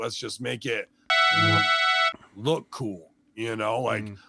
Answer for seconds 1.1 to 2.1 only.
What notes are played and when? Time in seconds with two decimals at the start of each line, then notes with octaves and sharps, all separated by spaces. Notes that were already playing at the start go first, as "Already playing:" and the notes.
Already playing: E5 F#5
1.32 G#2 E3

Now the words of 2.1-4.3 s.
look cool you know like Mhm.